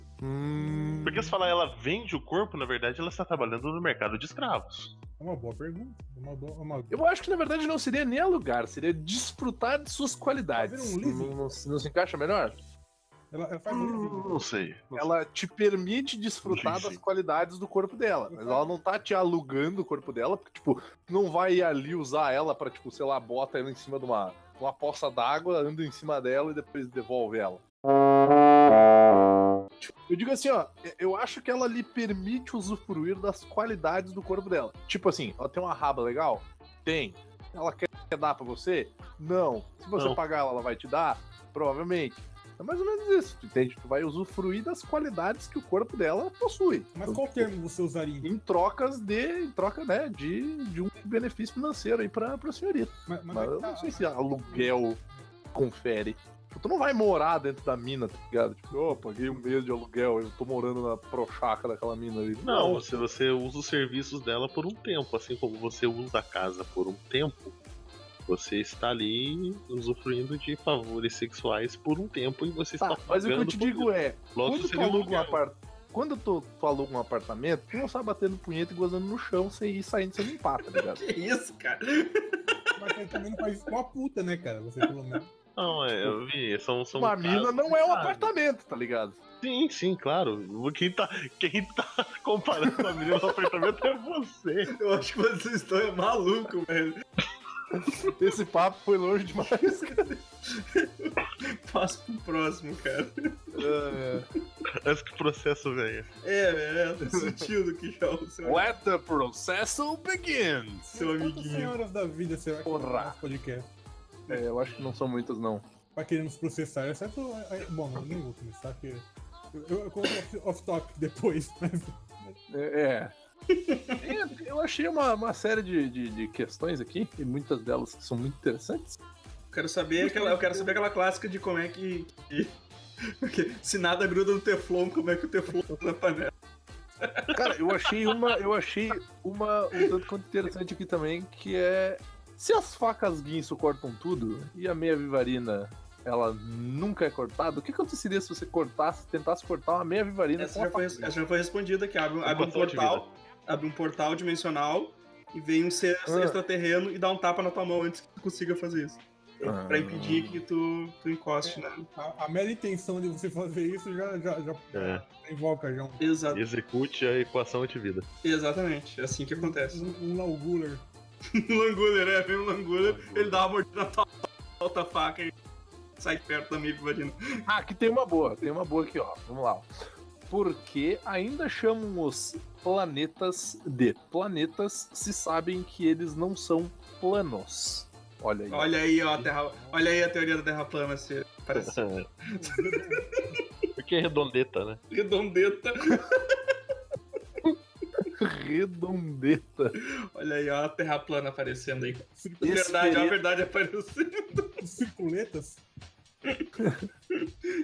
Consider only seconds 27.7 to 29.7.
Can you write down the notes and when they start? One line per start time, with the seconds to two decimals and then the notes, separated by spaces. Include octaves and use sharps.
27.86 C#3
28.27 D3
28.69 A2
29.11 G2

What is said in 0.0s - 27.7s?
Hum, Porque se falar ela vende o corpo, na verdade, ela está trabalhando no mercado de escravos. é uma boa pergunta. É uma boa. é Uma... Eu acho que na verdade não seria nem alugar, seria desfrutar de suas qualidades. Fazer um não, não se- não se encaixa melhor? Ela, ela faz um living. Não sei. Ela te permite desfrutar Sim, das qualidades do corpo dela. Mas ela não tá te alugando o corpo dela, porque, tipo, não vai ali usar ela pra, tipo, sei lá, bota ela em cima de uma, uma poça d'água, anda em cima dela e depois devolve ela.